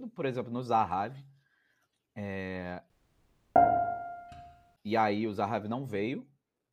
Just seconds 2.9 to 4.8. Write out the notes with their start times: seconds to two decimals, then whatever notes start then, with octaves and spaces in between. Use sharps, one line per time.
3.56 F5